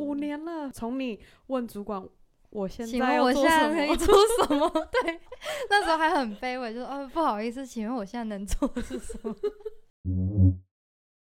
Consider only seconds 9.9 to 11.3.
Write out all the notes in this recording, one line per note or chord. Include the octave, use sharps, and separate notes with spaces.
F#2
G#2
F#2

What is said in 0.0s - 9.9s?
五年了，从你问主管，我现在我现在可以 做什么？对，那时候还很卑微，就说哦不好意思，请问我现在能做的是什么？